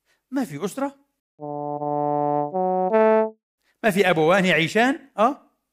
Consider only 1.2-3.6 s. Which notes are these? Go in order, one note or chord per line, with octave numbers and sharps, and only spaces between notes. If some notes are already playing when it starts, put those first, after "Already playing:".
D3
D3
F#3
A3